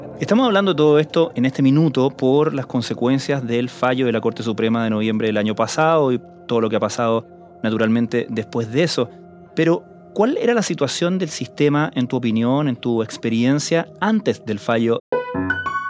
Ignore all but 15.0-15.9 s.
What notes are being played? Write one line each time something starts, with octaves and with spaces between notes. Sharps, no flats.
B4
F#2
F#6
C#6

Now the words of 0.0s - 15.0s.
Estamos hablando de todo esto en este minuto por las consecuencias del fallo de la Corte Suprema de noviembre del año pasado y todo lo que ha pasado naturalmente después de eso. Pero, ¿cuál era la situación del sistema, en tu opinión, en tu experiencia, antes del fallo